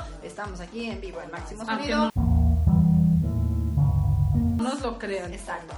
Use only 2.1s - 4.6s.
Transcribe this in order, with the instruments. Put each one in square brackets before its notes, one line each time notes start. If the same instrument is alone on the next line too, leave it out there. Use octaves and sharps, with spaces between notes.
[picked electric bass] D#1 A1 D#2 A#3
F1 E2 E3 G3
D#2 A2
D1 G1 C#3
F2 A#3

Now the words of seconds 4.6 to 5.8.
no nos lo crean. Exacto.